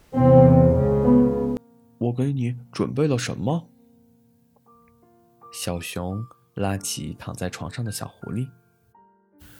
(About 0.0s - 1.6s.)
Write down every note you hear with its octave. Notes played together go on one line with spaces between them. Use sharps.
E2 C3 C4
C#2 C#3
B3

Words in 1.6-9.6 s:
我给你准备了什么？小熊拉起躺在床上的小狐狸。